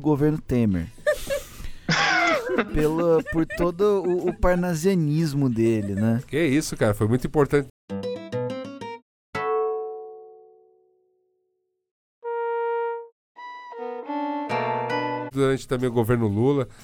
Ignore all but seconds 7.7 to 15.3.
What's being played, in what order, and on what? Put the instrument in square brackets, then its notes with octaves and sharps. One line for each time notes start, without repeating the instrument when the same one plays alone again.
[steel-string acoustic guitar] G2
B4
E4
B2
C4
C#4
A#4
[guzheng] F#4 A4 B4 C#5 E5
[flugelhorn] A#4
[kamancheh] B5
B3 A#4
C#4 D4
[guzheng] B2 A#3 [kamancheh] A3 A5
[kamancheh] D4 A5 [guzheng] B4